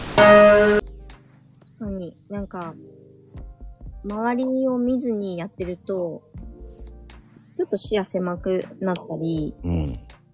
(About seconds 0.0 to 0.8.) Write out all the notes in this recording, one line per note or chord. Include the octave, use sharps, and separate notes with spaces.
G#3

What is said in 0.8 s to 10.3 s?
確かになんか、周りを見ずにやってると、ちょっと視野狭くなったり、うん。